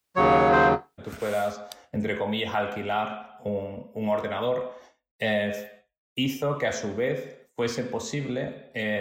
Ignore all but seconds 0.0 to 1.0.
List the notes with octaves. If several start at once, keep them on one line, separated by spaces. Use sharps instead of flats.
D#2 C#3 F#3 C#5
C5